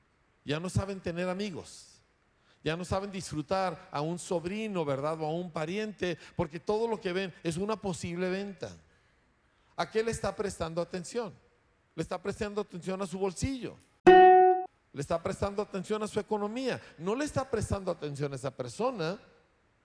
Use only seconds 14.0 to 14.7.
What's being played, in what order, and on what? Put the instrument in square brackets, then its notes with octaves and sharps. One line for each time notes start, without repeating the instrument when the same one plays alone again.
[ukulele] F#4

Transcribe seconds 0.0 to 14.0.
Ya no saben tener amigos ya no saben disfrutar a un sobrino, ¿verdad? O a un pariente, porque todo lo que ven es una posible venta. ¿A qué le está prestando atención? Le está prestando atención a su bolsillo,